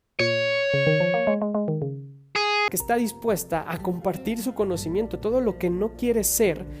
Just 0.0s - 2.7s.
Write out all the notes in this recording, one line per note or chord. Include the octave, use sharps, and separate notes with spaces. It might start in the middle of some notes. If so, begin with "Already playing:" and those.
A#2 C#5
C#3
D#3
F3
A#3
G#3
G#3
G#3
D#3
C#3
G#4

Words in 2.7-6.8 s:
que está dispuesta a compartir su conocimiento. Todo lo que no quiere ser